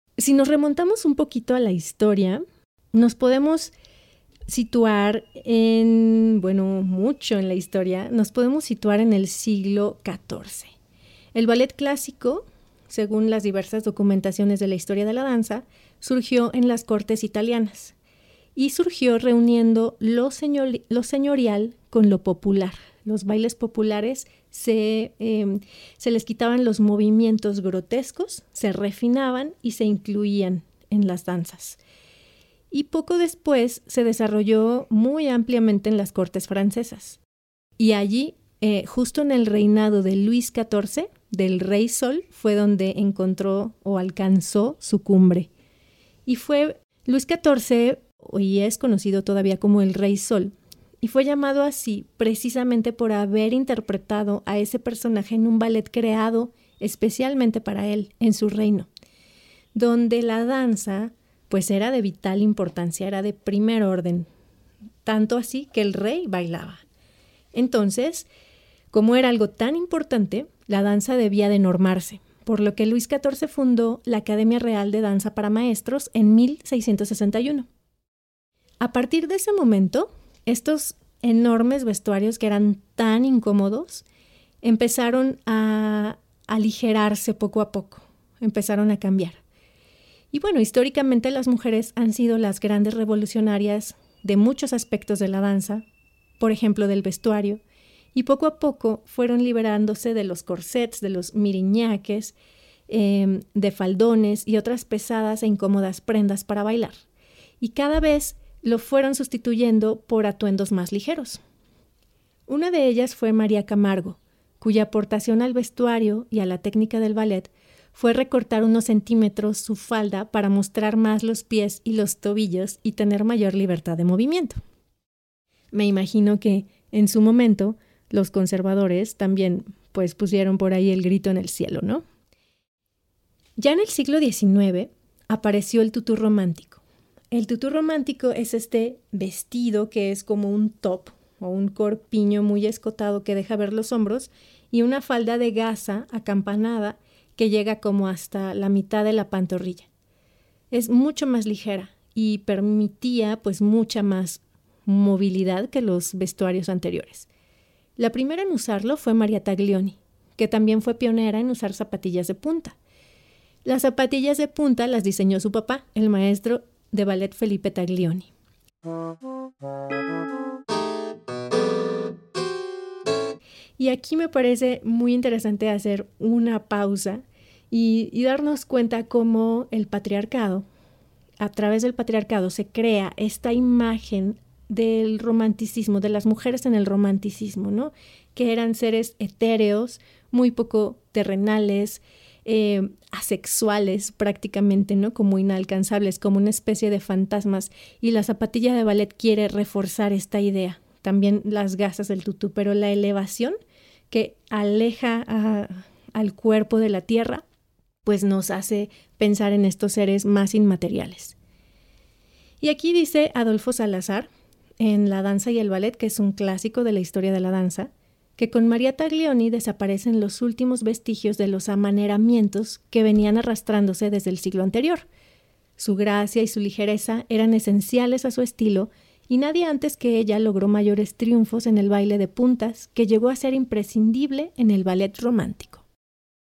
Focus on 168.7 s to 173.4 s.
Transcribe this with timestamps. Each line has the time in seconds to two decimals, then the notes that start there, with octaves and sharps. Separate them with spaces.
168.83 E3
169.21 C4
169.60 C#3
169.90 C#4 A4 G#6
170.07 E3
170.29 C4
170.69 A3 D#4 G4 G#4
171.28 B2
171.51 F2 G3 G#3 B3 D5
172.35 F#4 G4 C5
173.06 C4 C#4 E4 A4